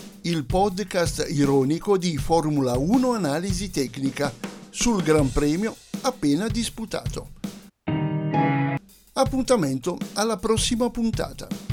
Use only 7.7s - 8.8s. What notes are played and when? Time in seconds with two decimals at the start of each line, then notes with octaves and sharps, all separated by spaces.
7.88 A#2 D3 D#3 G3 C4 D#4
8.34 C#3 E3 G#5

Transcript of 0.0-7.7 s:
il podcast ironico di Formula 1 Analisi Tecnica sul Gran Premio appena disputato.